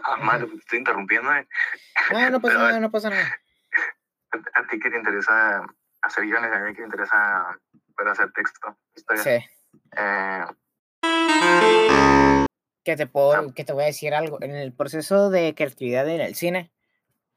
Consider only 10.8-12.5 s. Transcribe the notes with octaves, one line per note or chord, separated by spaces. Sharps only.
E4
D#4
F3
A3
C#2